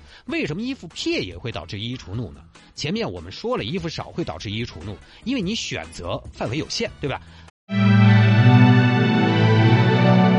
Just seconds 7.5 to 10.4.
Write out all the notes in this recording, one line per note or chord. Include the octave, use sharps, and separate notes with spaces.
A2 G3 E5 G5
F#5 A5
B2 G3 F#5 A5
A2 E3 A3 F#5 A5
G5 B5
B2 F#3 A3 F#5 A5
D5 F#5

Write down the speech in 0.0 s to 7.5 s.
为什么衣服撇也会导致衣橱怒呢？前面我们说了，衣服少会导致衣橱怒，因为你选择范围有限，对吧？